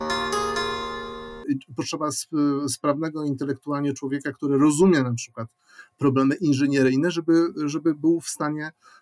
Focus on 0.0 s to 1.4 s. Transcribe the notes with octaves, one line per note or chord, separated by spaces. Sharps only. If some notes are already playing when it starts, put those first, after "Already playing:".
Already playing: D#2 D#3
F4
G#4
F4